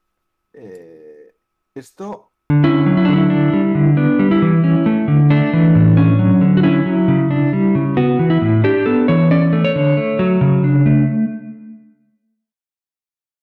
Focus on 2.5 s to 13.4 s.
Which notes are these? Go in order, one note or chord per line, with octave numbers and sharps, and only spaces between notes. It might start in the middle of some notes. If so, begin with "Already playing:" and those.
Already playing: D3
C#4 E4
F#3
E4
D4
D3 E4
D4
G3
D3
B3 D4
G3
E4
E3
C#4
A3
D3
A3 D4
E3
A2
C#4
F#3
D3
F#4
C#4 E4
F#3
C#3
D4
G3
C#3
B3 F#4
E3
E4
A2
D4 G4
B3 A4
E3 C#5
C#4 D5
A3
C#5
D3
A3
F#3
C#3
D4
A3